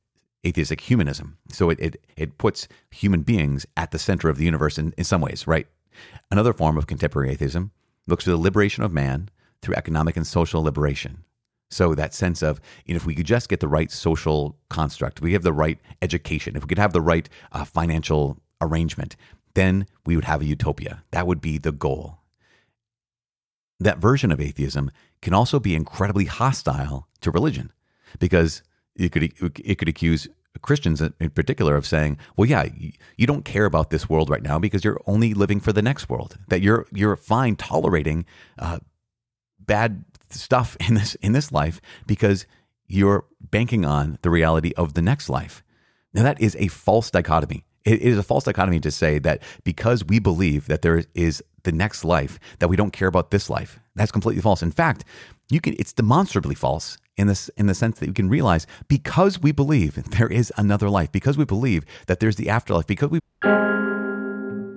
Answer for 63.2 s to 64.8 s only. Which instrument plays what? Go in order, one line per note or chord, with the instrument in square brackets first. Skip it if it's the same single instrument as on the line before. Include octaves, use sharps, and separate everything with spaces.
[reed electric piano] G#3 C4 G4 F6 G#6